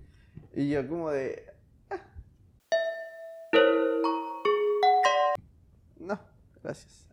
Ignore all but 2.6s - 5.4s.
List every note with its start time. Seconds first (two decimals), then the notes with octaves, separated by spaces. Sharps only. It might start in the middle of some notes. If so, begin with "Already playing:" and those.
2.72 E5
3.53 E4 A#4 C5 C#5
4.04 A#5 C#6
4.45 G#4 C#6
4.83 F#5
5.03 D5 C6 A#6 B6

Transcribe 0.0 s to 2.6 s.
Y yo como de. "Ah,